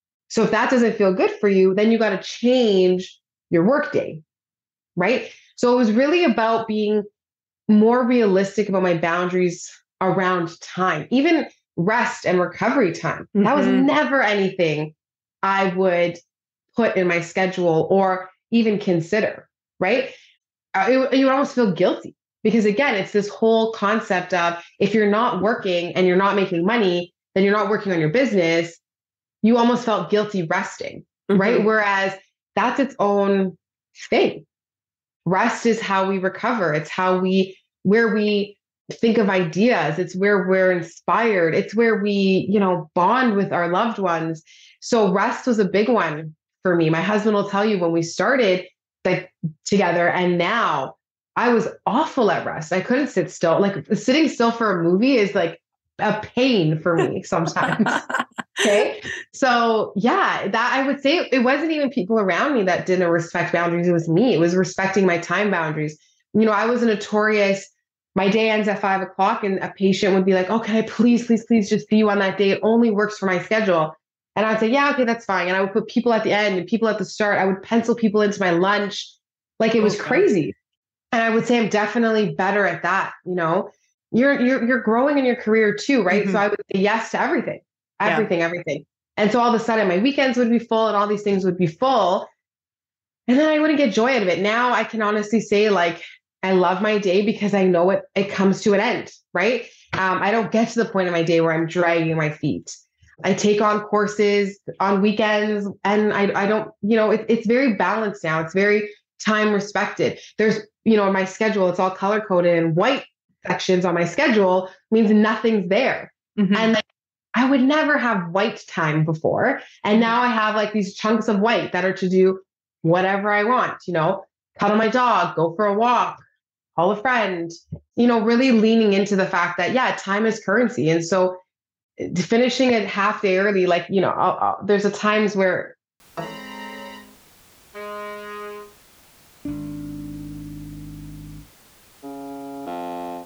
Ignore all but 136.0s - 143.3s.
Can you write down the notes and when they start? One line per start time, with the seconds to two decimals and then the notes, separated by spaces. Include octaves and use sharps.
136.18 E3 G#3 C4 A4 C#5 A#5 B5
137.75 G#3
139.45 G#1 D4
142.03 C#3
142.66 F2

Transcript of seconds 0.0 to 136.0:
So if that doesn't feel good for you, then you got to change your work day, right? So it was really about being more realistic about my boundaries around time, even rest and recovery time. Mm-hmm. That was mm-hmm. never anything I would put in my schedule or even consider, right? Uh, it, you would almost feel guilty because, again, it's this whole concept of if you're not working and you're not making money, then you're not working on your business. You almost felt guilty resting, mm-hmm. right? Whereas that's its own thing. Rest is how we recover. It's how we, where we think of ideas. It's where we're inspired. It's where we, you know, bond with our loved ones. So rest was a big one for me. My husband will tell you when we started like together and now I was awful at rest. I couldn't sit still. Like sitting still for a movie is like a pain for me sometimes. okay. So yeah, that I would say it wasn't even people around me that didn't respect boundaries. It was me. It was respecting my time boundaries. You know, I was a notorious my day ends at five o'clock and a patient would be like, oh, can I please, please, please just see you on that day? It only works for my schedule. And I would say, yeah, okay, that's fine. And I would put people at the end and people at the start. I would pencil people into my lunch. Like it was okay. crazy. And I would say I'm definitely better at that. You know, you're you're you're growing in your career too, right? Mm-hmm. So I would say yes to everything, everything, yeah. everything. And so all of a sudden my weekends would be full and all these things would be full. And then I wouldn't get joy out of it. Now I can honestly say, like, I love my day because I know it it comes to an end, right? Um, I don't get to the point of my day where I'm dragging my feet. I take on courses on weekends and I, I don't, you know, it, it's very balanced now. It's very time respected. There's, you know, my schedule, it's all color coded and white sections on my schedule means nothing's there. Mm-hmm. And like, I would never have white time before. And mm-hmm. now I have like these chunks of white that are to do whatever I want, you know, cuddle my dog, go for a walk, call a friend, you know, really leaning into the fact that, yeah, time is currency. And so finishing it half day early, like, you know, I'll, I'll, there's a times where